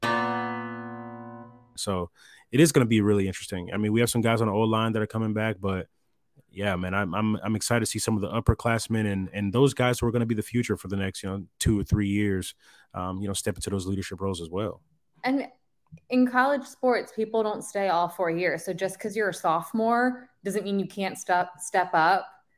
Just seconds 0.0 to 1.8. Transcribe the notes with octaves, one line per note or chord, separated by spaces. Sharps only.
A#2 B3 A#5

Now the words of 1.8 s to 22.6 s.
So it is going to be really interesting. I mean, we have some guys on the old line that are coming back, but yeah, man, I'm I'm I'm excited to see some of the upperclassmen and and those guys who are going to be the future for the next you know two or three years, um, you know, step into those leadership roles as well. And in college sports, people don't stay all four years. So just because you're a sophomore doesn't mean you can't step step up